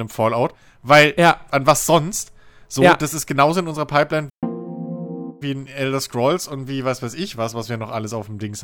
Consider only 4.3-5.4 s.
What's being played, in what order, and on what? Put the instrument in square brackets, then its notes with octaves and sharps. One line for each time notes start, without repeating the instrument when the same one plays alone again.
[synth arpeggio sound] E3 F3 A#3 C4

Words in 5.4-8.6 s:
wie in Elder Scrolls und wie was weiß ich was, was wir noch alles auf dem Dings